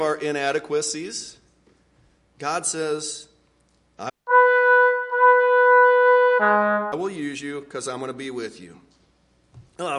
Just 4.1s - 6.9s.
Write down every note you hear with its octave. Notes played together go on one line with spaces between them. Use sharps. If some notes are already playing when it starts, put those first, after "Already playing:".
B4
B4
G#3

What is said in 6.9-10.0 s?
will use you because I'm going to be with you. Uh,